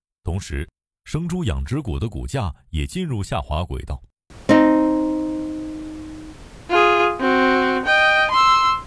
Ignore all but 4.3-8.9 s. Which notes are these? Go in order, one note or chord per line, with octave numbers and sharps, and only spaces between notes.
C4 D#4
F4 G#4
C4 F#4
D#5 G5
C6 E6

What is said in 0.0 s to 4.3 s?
同时，生猪养殖股的股价也进入下滑轨道。